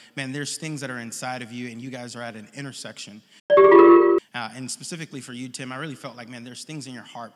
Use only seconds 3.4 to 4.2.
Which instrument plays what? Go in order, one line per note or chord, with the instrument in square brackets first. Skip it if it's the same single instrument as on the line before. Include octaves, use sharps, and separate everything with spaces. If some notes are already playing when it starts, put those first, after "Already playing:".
[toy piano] D5
G4
G#4
F4
A#4